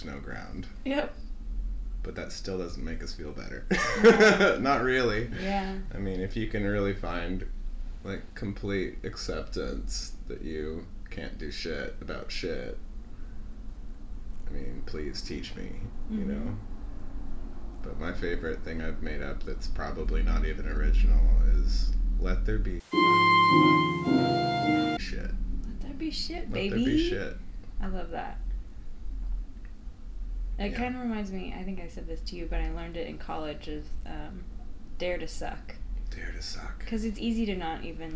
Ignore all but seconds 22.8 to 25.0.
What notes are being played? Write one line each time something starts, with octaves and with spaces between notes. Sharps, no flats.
G#2 F3 G#3 D#4 C6
D#2 C#3 F3 C4 D#4
C#2 C3 D#3 F5
D#2 D#3 A#3